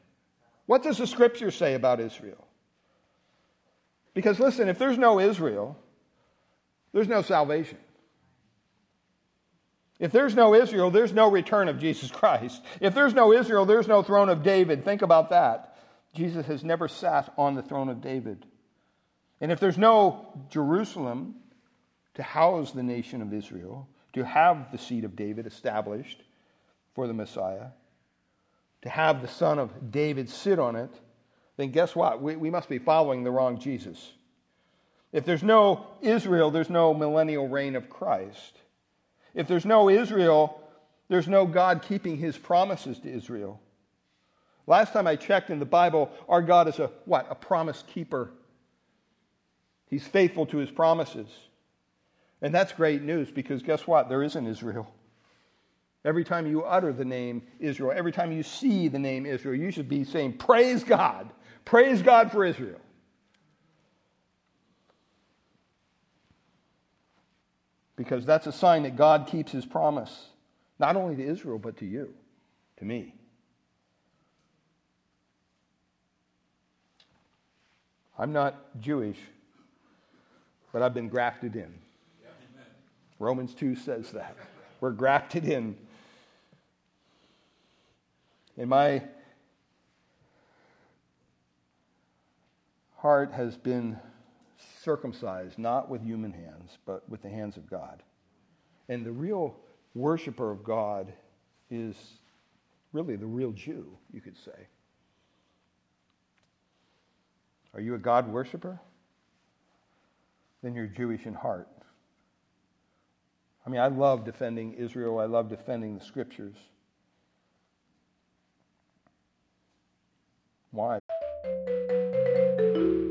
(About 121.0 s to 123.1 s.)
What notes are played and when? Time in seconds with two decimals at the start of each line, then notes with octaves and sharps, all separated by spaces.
121.09 E5
121.21 D2 D5
121.44 F#3 C5
121.67 F#3 B4
121.89 F#3 B4
122.13 C3 C5
122.26 B4
122.35 F#3 C5
122.58 F#3 A4
122.75 E4
122.80 D2 F#4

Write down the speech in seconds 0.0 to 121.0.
What does the scripture say about Israel? Because listen, if there's no Israel, there's no salvation. If there's no Israel, there's no return of Jesus Christ. If there's no Israel, there's no throne of David. Think about that. Jesus has never sat on the throne of David. And if there's no Jerusalem to house the nation of Israel, to have the seed of David established for the Messiah, to have the son of David sit on it, then guess what? We, we must be following the wrong Jesus. If there's no Israel, there's no millennial reign of Christ. If there's no Israel, there's no God keeping his promises to Israel. Last time I checked in the Bible, our God is a what? A promise keeper. He's faithful to his promises. And that's great news because guess what? There is an Israel. Every time you utter the name Israel, every time you see the name Israel, you should be saying, Praise God. Praise God for Israel. because that's a sign that God keeps his promise, not only to Israel, but to you, to me. I'm not Jewish, but I've been grafted in. Romans 2 says that. We're grafted in. And my heart has been circumcised, not with human hands, but with the hands of God. And the real worshiper of God is really the real Jew, you could say. Are you a God worshiper? Then you're Jewish in heart. I mean, I love defending Israel, I love defending the scriptures. Why?